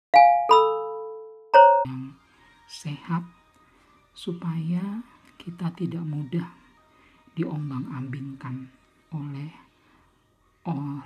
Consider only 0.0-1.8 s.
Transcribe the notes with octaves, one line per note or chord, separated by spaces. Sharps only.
F5 G#5
A4 B5 E6
C5 C#5 A#5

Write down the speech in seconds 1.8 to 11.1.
yang sehat supaya kita tidak mudah diombang-ambingkan oleh oh,